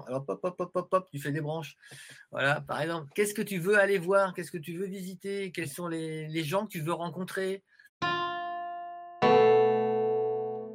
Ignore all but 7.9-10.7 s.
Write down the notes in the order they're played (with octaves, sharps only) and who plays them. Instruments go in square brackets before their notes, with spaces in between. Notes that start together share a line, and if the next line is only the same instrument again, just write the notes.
[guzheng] F4
[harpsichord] B2 [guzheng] A3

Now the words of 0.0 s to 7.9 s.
Alors, pop, pop, pop, pop, pop, tu fais des branches. Voilà, par exemple, qu'est-ce que tu veux aller voir? Qu'est-ce que tu veux visiter? Quels sont les, gens que tu veux rencontrer?